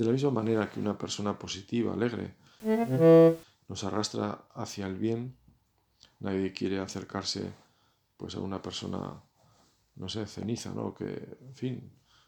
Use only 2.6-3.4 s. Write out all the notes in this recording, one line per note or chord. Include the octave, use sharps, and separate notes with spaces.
A3
A#3
C3
E3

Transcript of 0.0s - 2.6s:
la misma manera que una persona positiva, alegre,